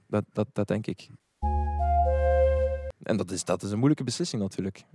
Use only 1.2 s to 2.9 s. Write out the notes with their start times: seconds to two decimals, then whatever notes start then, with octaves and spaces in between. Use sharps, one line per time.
1.43 D2 G#5
1.79 F5
2.05 C5